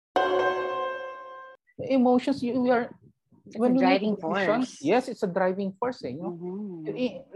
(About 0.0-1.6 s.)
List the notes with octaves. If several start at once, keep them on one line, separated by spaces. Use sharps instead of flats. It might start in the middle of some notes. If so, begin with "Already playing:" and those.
F#4 C5
C#5
C5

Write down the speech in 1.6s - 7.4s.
emotions, you are, it's when a driving force. Yes, it's a driving force eh. No? Mm-hmm.